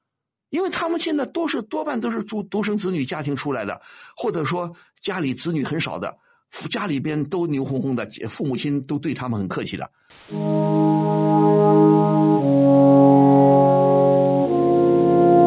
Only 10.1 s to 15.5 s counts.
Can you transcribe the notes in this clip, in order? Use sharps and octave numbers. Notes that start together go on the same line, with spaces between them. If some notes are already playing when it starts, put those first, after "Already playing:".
D#3 G#3 D#4 G#4
C#3 F#3 C#4
F2 C#3 F3 A#3 F4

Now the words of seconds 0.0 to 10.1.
因为他们现在都是多半都是住独生子女家庭出来的，或者说家里子女很少的，家里边都牛哄哄的，父母亲都对他们很客气的。